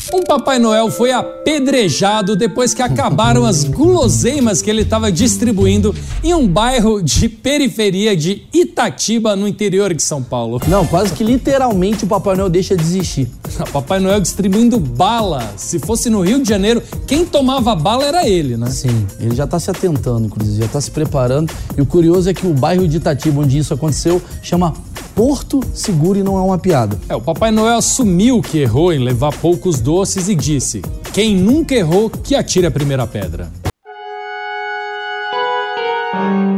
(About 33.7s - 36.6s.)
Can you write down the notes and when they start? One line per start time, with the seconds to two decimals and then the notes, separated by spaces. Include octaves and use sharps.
33.86 G#4 F#5
35.33 B4
35.77 A#4
36.13 D3 G3 D#4 C#5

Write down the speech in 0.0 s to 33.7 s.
Um Papai Noel foi apedrejado depois que acabaram as guloseimas que ele estava distribuindo em um bairro de periferia de Itatiba, no interior de São Paulo. Não, quase que literalmente o Papai Noel deixa de existir. Papai Noel distribuindo bala. Se fosse no Rio de Janeiro, quem tomava bala era ele, né? Sim, ele já tá se atentando, inclusive, já tá se preparando. E o curioso é que o bairro de Itatiba, onde isso aconteceu, chama Porto Seguro e não é uma piada. É, o Papai Noel assumiu que errou em levar poucos doces e disse: Quem nunca errou, que atire a primeira pedra.